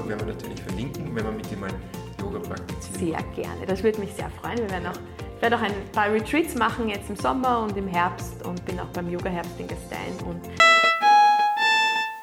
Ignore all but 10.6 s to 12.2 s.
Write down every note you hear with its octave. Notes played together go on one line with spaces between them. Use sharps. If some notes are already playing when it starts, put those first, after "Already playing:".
Already playing: E5
G#5
A5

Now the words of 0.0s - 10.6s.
werden wir natürlich verlinken, wenn man mit dir mal Yoga praktizieren. Sehr gerne, das würde mich sehr freuen. Wir werden auch, ich werde auch ein paar Retreats machen jetzt im Sommer und im Herbst und bin auch beim Yoga Herbst in Gastein und